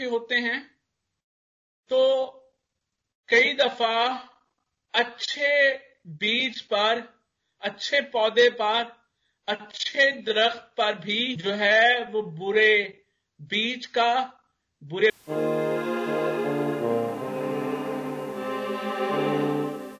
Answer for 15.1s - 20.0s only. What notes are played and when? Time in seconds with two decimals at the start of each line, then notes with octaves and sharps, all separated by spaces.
15.28 D#3 A#3 F4 G#4 C5
16.06 D#3
16.44 D3
16.81 A#2 D3 G#3 C4
17.20 C3
17.58 C3
18.34 G#3 C4 G4 D5
19.11 D3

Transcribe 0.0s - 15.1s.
होते हैं तो कई दफ़ा अच्छे बीज पर अच्छे पौधे पर, अच्छे दरख्त पर भी जो है वो बुरे बीज का, बुरे